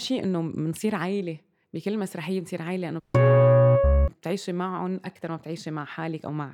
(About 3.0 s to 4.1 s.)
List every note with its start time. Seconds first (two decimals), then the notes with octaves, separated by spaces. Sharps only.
3.14 B2 C#5
3.83 C#2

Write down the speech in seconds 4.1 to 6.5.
بتعيشي معهم أكثر ما بتعيشي مع حالك أو مع